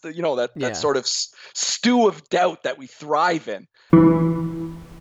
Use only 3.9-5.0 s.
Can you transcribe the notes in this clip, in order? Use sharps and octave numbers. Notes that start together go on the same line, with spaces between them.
E3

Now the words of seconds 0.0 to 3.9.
The, you know that that yeah. sort of stew of doubt that we thrive in.